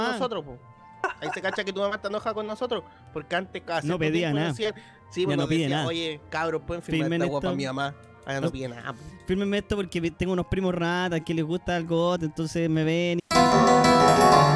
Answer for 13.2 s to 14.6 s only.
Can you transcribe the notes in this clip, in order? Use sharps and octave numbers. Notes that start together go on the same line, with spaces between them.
E4
B3 F4
D#2
B3
B3 E4
C#3
D#4
C#3 F#4
D3 F4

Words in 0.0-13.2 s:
con nosotros, po. Ahí se cacha que tu mamá está enojada con nosotros. Porque antes cada No pedía nada. decían- sí, Ya pues no nos pide decían, nada. Oye, cabros, pueden firmar Firmen esta guapa esto. mi mamá. Ahora No. pide nada. po. Fírmenme esto porque tengo unos primos ratas que les gusta el gote, entonces me ven